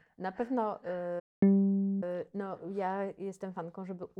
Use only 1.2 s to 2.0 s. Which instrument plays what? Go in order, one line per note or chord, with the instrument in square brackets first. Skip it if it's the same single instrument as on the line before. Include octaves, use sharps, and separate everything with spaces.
[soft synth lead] G3